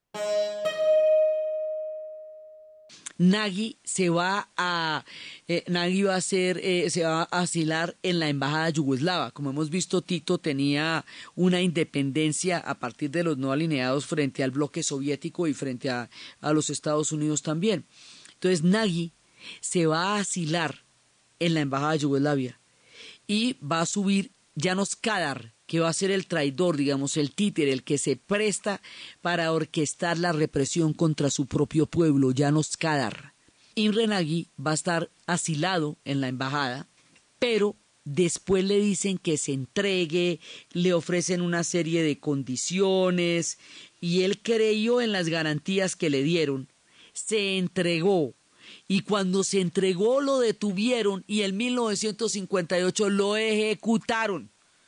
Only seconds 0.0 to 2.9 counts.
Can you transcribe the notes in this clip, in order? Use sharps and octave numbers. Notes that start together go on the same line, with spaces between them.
G#3
D#5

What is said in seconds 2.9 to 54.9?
Nagy se va a eh, va a ser eh, se va a asilar en la embajada yugoslava. Como hemos visto, Tito tenía una independencia a partir de los no alineados frente al bloque soviético y frente a, a los Estados Unidos también. Entonces Nagy se va a asilar en la embajada de Yugoslavia y va a subir Janos Kadar, que va a ser el traidor, digamos, el títere, el que se presta para orquestar la represión contra su propio pueblo, Llanos Kadar. Imre Nagy va a estar asilado en la embajada, pero después le dicen que se entregue, le ofrecen una serie de condiciones, y él creyó en las garantías que le dieron, se entregó, y cuando se entregó lo detuvieron y en 1958 lo ejecutaron.